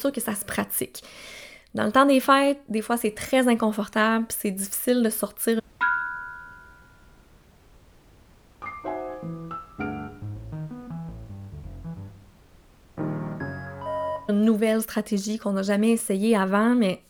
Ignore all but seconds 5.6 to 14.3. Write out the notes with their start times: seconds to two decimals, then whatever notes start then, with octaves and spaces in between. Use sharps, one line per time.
5.81 B5 F6 F#6 G#6
8.62 D6 D#6 C7
8.84 D#4 F#4 C5 E5 F#5 G#5
9.22 E3
9.51 E6
9.78 D2 G2 G#4 F#5 F6 D7
10.22 G#2
10.35 A1
10.52 D#3
10.71 B3
10.90 E3
11.08 A1
11.29 G2
11.52 D2
11.63 F1
11.84 E3
11.97 G2
12.97 A#1 D#3 G3
13.40 F#2 C#3 G#6
13.81 D#5 B5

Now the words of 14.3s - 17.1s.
une nouvelle stratégie qu'on n'a jamais essayée avant, mais